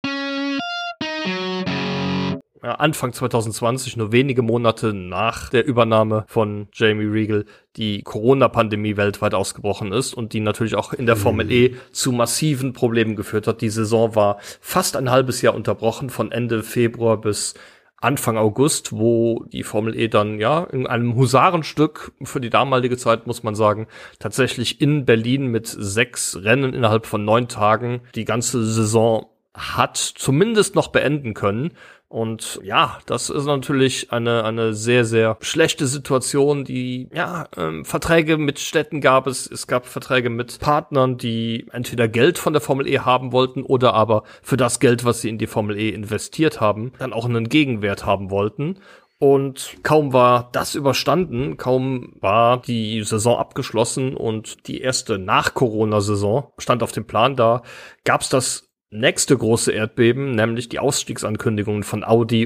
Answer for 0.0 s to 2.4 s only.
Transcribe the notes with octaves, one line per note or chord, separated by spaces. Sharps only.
C#4
F5
D#4
F#3
F#2 C#3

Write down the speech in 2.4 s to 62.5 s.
Anfang 2020, nur wenige Monate nach der Übernahme von Jamie Regal, die Corona-Pandemie weltweit ausgebrochen ist und die natürlich auch in der Formel E zu massiven Problemen geführt hat. Die Saison war fast ein halbes Jahr unterbrochen, von Ende Februar bis Anfang August, wo die Formel E dann ja in einem Husarenstück für die damalige Zeit, muss man sagen, tatsächlich in Berlin mit sechs Rennen innerhalb von neun Tagen die ganze Saison hat zumindest noch beenden können. Und ja, das ist natürlich eine, eine sehr, sehr schlechte Situation, die, ja, ähm, Verträge mit Städten gab es, es gab Verträge mit Partnern, die entweder Geld von der Formel E haben wollten oder aber für das Geld, was sie in die Formel E investiert haben, dann auch einen Gegenwert haben wollten. Und kaum war das überstanden, kaum war die Saison abgeschlossen und die erste Nach-Corona-Saison stand auf dem Plan, da gab's das nächste große Erdbeben, nämlich die Ausstiegsankündigungen von Audi